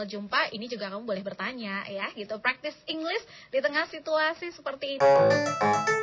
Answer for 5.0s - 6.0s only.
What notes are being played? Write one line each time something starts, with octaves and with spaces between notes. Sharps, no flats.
C#3
A1
D4
E5
G#2
E5
A4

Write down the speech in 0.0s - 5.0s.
jumpa. Ini juga kamu boleh bertanya ya, gitu. Praktis English di tengah situasi seperti